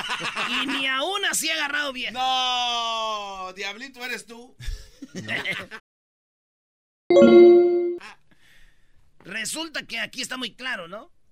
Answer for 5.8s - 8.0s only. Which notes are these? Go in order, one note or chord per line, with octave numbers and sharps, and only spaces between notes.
F4
C#5
A#3
F4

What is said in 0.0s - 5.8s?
y ni aún así ha agarrado bien. no. Diablito eres tú.